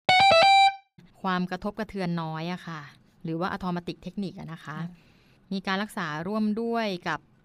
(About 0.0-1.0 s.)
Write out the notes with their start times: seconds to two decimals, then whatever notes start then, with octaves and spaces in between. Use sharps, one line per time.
0.09 F#5
0.20 G5
0.32 E5
0.43 G5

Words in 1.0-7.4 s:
ความกระทบกระเทือนน้อยอะค่ะ หรือว่า atraumatic technique อะนะคะ มีการรักษาร่วมด้วยกับ